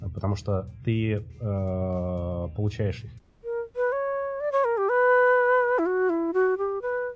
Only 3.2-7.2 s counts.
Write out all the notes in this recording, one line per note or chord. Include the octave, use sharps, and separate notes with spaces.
A#4
B4
C#5
D5
C#5
A#4
G4
B4
E4
F#4
E4
F#4
G4
B4